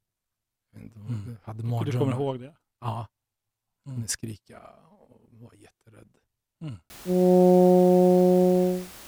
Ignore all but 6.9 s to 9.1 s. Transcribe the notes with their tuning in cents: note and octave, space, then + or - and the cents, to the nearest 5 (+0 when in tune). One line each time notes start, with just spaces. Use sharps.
F#3 -35